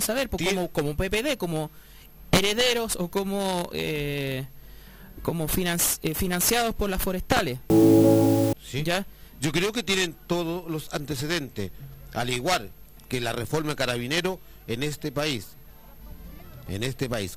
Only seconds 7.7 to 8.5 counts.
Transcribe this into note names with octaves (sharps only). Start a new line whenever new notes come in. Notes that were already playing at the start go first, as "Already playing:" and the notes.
Already playing: A2 E3 A3
C#4
C#4
C#4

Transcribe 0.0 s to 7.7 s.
saber, pues, Tiene- como, como PPD, como herederos o como eh, como eh, financiados por las forestales.